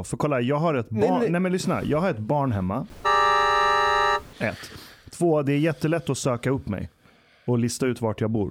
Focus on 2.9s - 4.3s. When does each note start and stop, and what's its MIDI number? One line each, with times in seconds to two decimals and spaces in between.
3.05 4.16 67
3.05 4.16 68
3.05 4.16 74
3.05 4.16 82
3.05 4.16 88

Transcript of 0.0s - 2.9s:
För kolla, jag har ett barn. Nej, Nej, nej. men lyssna. Jag har ett barn hemma.